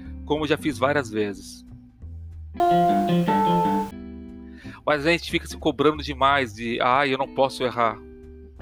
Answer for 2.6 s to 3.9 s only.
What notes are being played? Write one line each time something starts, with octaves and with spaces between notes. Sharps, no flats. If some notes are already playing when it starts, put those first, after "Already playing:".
Already playing: F4
F3
G2
F3
G2 A4
F3
G2